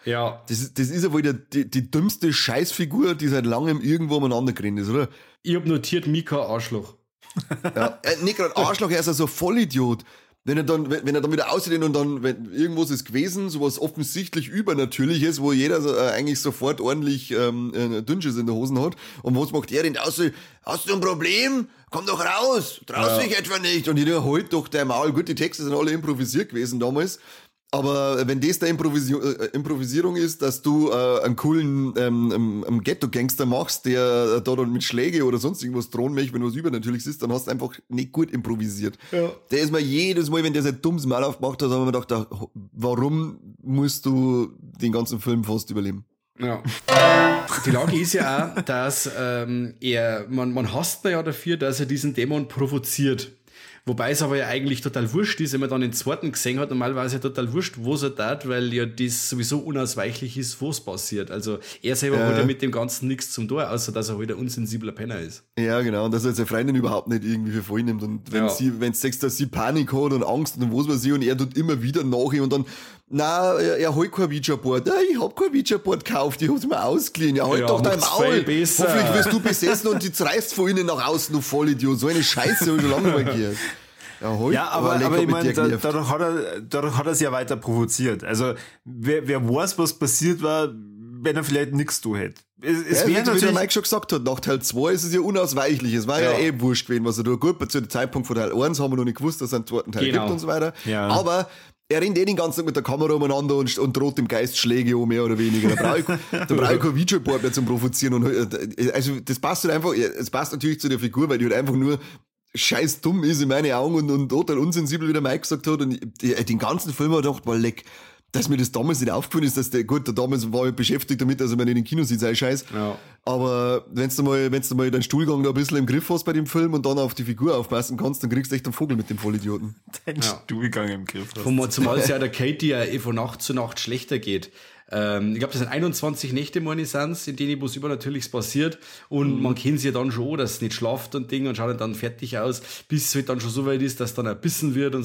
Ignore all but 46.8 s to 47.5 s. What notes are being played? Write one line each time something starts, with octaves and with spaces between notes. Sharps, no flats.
E3 F#3 C4 D4